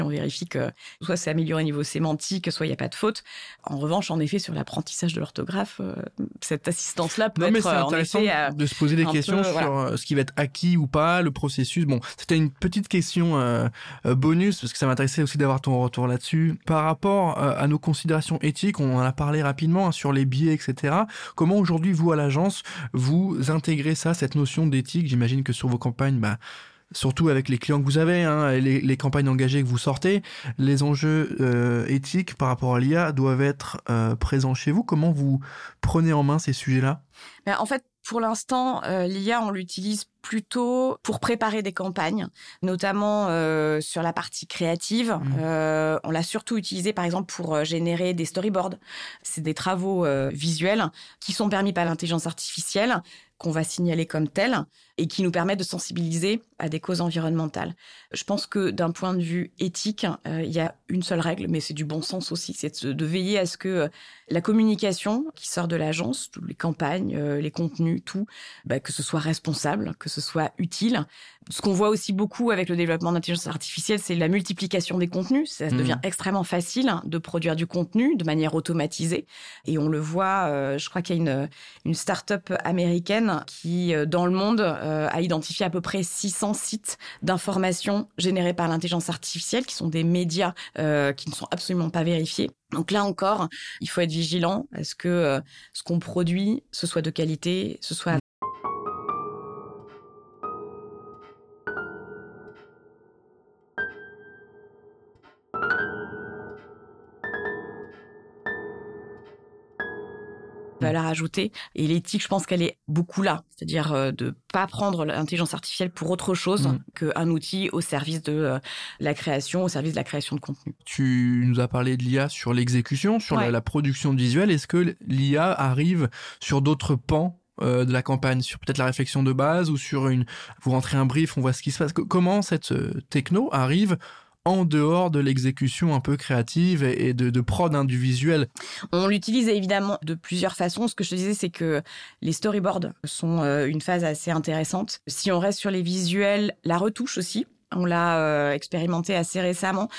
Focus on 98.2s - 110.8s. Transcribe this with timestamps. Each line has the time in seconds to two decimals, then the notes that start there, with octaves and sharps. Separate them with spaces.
98.42 C6
98.64 C#6
98.86 D#6
99.09 D6
100.43 D#6
101.67 F#6
101.77 F6
103.78 G6
105.54 E6
105.62 F6
105.70 F#6
105.78 G6
107.24 A6
107.34 G#6
107.45 A6
108.46 A6
109.80 G#6